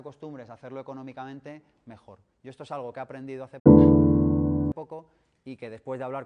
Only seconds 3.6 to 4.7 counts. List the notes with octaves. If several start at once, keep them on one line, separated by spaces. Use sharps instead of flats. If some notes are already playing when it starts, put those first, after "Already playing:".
E2 D3 A3 D4 B4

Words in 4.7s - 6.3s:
poco y que después de hablar